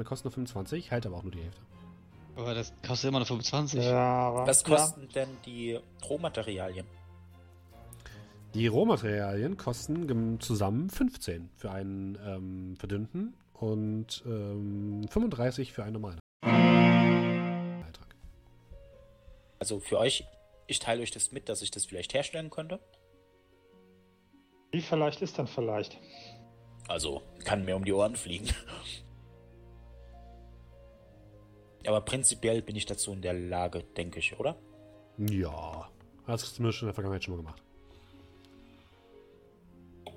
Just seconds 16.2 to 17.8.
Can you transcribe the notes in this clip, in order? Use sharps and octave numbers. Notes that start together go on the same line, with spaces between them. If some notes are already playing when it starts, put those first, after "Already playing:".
A#2 F3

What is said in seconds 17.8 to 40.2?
Heiltrank. Also für euch, ich teile euch das mit, dass ich das vielleicht herstellen könnte. Wie vielleicht ist denn vielleicht? Also kann mir um die Ohren fliegen. Aber prinzipiell bin ich dazu in der Lage, denke ich, oder? Ja, hast du zumindest schon in der Vergangenheit schon mal gemacht.